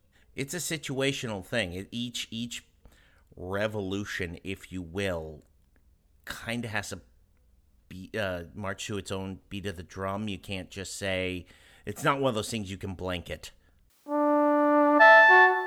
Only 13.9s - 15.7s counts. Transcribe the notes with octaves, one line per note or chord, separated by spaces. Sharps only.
D4
E5 A5
F#4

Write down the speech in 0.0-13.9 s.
it's a situational thing. Each each revolution, if you will, kind of has to be, uh, march to its own beat of the drum. You can't just say it's not one of those things you can blanket